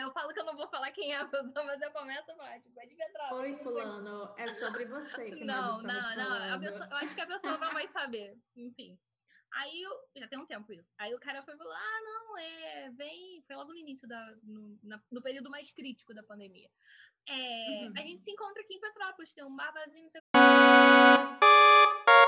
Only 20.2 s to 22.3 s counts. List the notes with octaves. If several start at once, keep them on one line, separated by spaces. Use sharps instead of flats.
B3 C#4 F#5
G#4 D5 D6
A#4 C#5 F5